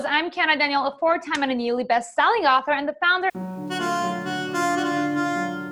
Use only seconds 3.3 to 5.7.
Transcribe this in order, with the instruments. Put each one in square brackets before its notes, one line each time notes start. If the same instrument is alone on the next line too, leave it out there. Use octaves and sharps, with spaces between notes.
[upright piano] F#3
D3
[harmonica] F#4
[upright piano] A3 [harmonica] F4
[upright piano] F#3
[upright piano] D3 [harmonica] F#4
[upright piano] D4
[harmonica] F4
[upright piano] D4
[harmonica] F#4
F4
[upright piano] D3
[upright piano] D3 [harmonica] F4
[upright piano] F#3